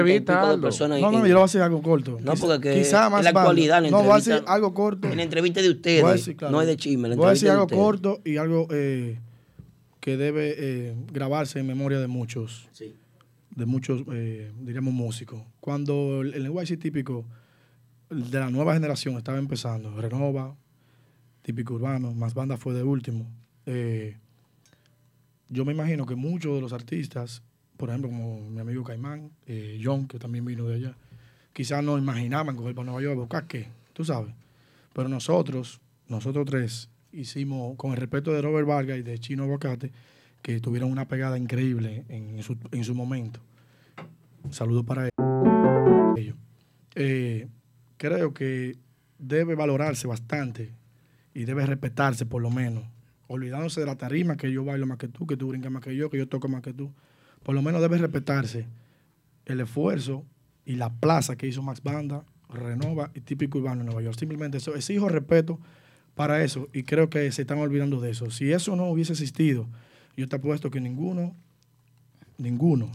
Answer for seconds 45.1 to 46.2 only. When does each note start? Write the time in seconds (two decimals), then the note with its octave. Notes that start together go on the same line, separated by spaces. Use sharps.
45.18 C3
45.41 F#3 A3
45.64 C3 C5
45.75 A4
45.86 F#3 A3 F#4
45.98 E4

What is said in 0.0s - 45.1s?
entrevista, Aldo. personas No, en- no, yo le voy a decir algo corto. No, porque que quizá en Max la Banda- actualidad, la No, voy a decir algo corto. En la entrevista de ustedes, decir, claro. no es de chisme. la Voy a decir algo de corto y algo eh, que debe eh, grabarse en memoria de muchos. Sí. De muchos, eh, diríamos, músicos. Cuando el, el NYC típico de la nueva generación estaba empezando, Renova, típico urbano, más banda fue de último. eh, yo me imagino que muchos de los artistas, por ejemplo, como mi amigo Caimán, eh, John, que también vino de allá, quizás no imaginaban coger para Nueva York a buscar qué, tú sabes. Pero nosotros, nosotros tres, hicimos, con el respeto de Robert Vargas y de Chino Bocate, que tuvieron una pegada increíble en su, en su momento. Saludos para